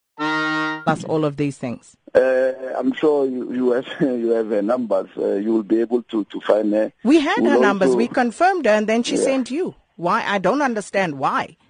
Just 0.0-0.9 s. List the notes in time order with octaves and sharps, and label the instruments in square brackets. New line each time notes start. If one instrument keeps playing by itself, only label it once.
[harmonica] D#3 A#5 F6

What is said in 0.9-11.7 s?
us all of these things? Uh, I'm sure you, you have you have her numbers. Uh, you will be able to, to find her. We had we'll her numbers. We confirmed her, and then she yeah. sent you. Why? I don't understand why.